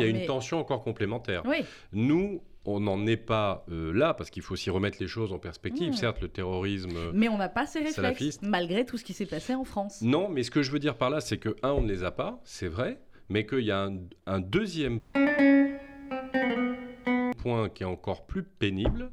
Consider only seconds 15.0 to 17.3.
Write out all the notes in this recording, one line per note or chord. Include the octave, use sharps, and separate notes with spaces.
C#4
D4
C#4
C4
C4
B3
A#3
B3
B3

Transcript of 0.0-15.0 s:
a une mais- tension encore complémentaire. Oui, Nous, on n'en est pas euh, là, parce qu'il faut aussi remettre les choses en perspective. Mm. Certes, le terrorisme... euh, mais on n'a pas ces réflexes, malgré tout ce qui s'est passé en France. Non, mais ce que je veux dire par là, c'est que, un, on ne les a pas, c'est vrai, mais qu'il y a un, un deuxième